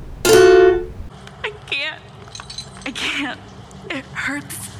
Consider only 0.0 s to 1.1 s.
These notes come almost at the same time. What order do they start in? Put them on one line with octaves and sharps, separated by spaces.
F4 A4 F#4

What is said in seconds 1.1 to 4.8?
I can't. I can't. It hurts